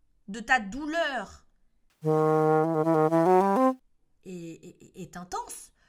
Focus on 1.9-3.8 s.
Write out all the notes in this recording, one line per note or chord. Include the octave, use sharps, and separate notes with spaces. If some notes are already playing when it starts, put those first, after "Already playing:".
D#3
E3
D#3
E3
D#3
E3
F#3
G3
C4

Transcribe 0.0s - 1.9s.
de ta douleur